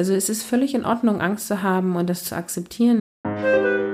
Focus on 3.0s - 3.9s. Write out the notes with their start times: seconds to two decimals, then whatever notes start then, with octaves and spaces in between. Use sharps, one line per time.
3.25 G#2
3.43 C5
3.53 G4
3.63 B4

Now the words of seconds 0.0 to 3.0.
Also es ist völlig in Ordnung, Angst zu haben und das zu akzeptieren.